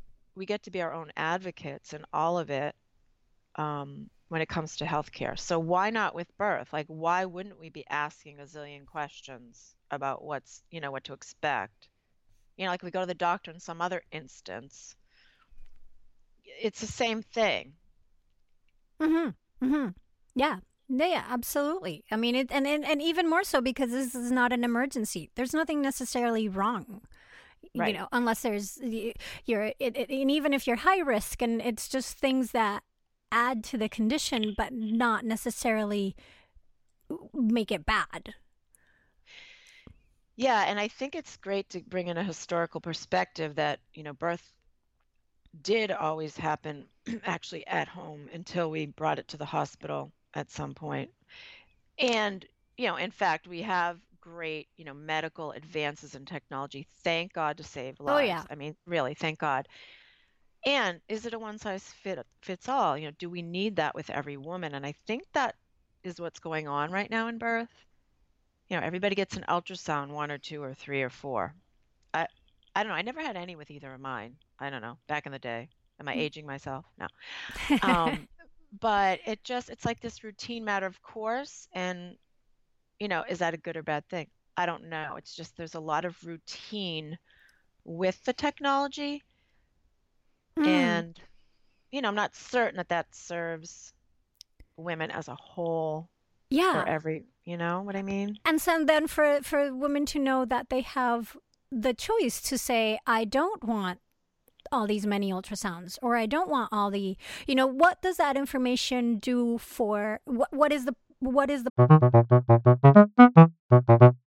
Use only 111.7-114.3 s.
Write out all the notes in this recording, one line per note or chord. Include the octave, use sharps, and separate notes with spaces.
B2
D#3
B2
A#2
B2
A#2
B2
C#3
G#3
B3
E3
B2
A#2
B2